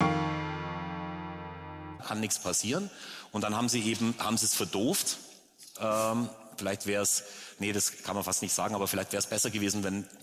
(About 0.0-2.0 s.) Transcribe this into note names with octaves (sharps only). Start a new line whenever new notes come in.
F2 D#3 F5 G5 C#6